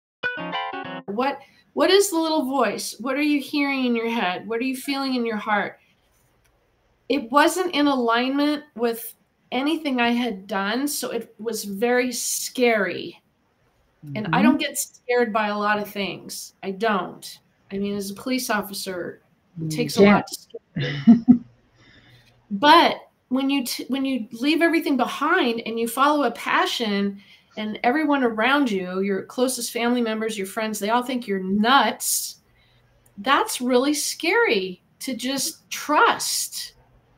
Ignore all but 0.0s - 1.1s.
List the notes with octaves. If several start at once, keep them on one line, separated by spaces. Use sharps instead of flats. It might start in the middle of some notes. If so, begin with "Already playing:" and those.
B4 F#6
F3 C#4 D#4
A4 C5 F5 G5 B5
C#4 F#4 G4
E3 F#3 C4 C#5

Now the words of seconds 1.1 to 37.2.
What what is the little voice? What are you hearing in your head? What are you feeling in your heart? It wasn't in alignment with anything I had done. So it was very scary. Mm-hmm. And I mm-hmm. don't get scared by a lot of things. I don't. I mean, as a police officer, it takes yeah. a lot to scare but when you t- when you leave everything behind and you follow a passion and everyone around you, your closest family members, your friends, they all think you're nuts. That's really scary to just trust.